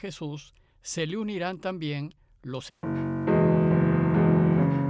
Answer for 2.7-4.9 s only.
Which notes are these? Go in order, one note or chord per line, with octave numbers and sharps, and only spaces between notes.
F#1
E2 B2 G#3
F#1
E2 B2 G#3
C#3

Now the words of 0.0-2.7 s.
Jesús, se le unirán también los